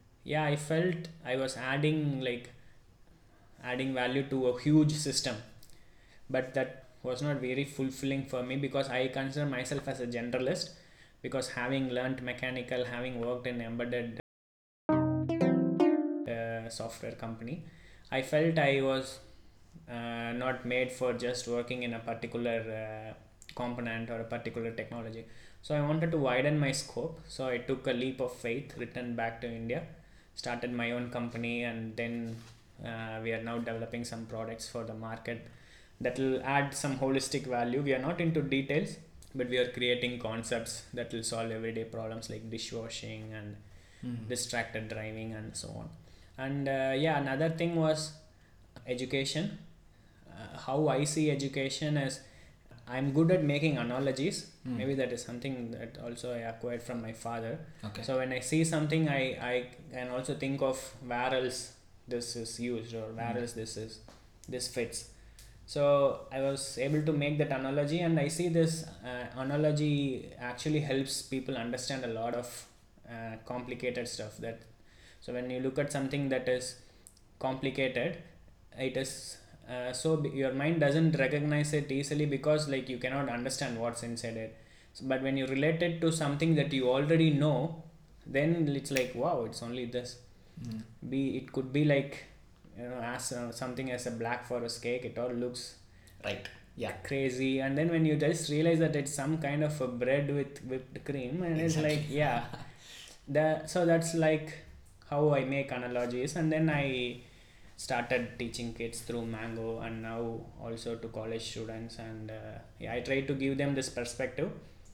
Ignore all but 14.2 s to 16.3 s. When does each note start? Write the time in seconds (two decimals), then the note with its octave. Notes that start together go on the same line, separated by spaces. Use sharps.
14.89 F#2 C3 D#4
15.29 E4
15.41 E3 F#3 C4 E4
15.80 D4 D#4 F4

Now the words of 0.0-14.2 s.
yeah i felt i was adding like adding value to a huge system. But that was not very fulfilling for me because i consider myself as a generalist because having learnt mechanical having worked in embedded